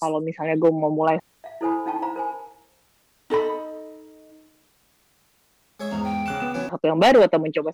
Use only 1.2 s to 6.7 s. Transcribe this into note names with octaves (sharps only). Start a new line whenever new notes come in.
E5 F5
E4 A4 C5 G#5 B5
C#4 D#4 F5 G5 A5 C#6
C5 F5 A#5 B5
A#4 C5 G#5
D#4 A4 D#5 B5
G#3 C#5 E5
E2 G#2 A#5
G5
C#3 F#5 C6 D6 F#6 E7
B3 E7
E3 F#3 C#4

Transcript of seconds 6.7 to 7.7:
satu yang baru atau mencoba